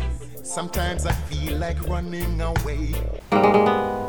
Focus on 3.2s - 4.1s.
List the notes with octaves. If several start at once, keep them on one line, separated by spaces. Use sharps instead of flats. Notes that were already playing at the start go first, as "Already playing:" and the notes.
G#2 G3 A#3
G#3
G#3
B3